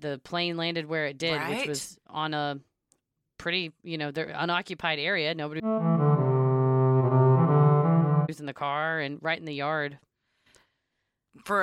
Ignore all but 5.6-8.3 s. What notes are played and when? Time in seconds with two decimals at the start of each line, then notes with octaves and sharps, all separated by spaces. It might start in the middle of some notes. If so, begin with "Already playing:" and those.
5.61 A3
5.79 E3
5.97 D3
6.17 C3
7.02 B2
7.10 C3
7.37 E3
7.46 D3
7.83 E3
8.02 D3